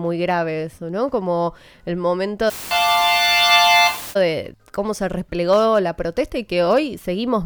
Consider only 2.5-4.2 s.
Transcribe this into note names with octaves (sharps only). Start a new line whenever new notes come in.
F5 A5 C6 D6 F#6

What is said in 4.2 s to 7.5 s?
de cómo se replegó la protesta y que hoy seguimos